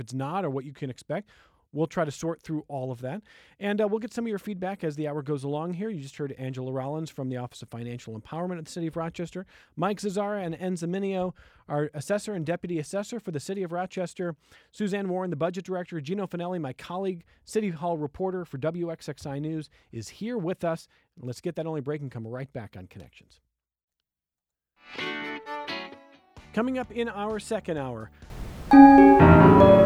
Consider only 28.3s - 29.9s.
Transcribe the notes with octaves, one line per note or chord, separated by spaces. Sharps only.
C#4 G#5
G4
F1 E2 D#4
A2 C#3 F#3
D5